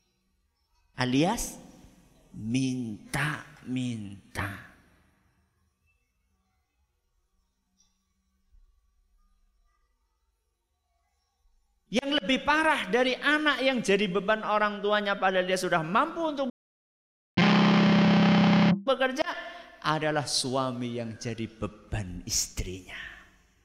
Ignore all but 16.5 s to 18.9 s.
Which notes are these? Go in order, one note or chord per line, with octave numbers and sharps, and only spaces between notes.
F3 G#3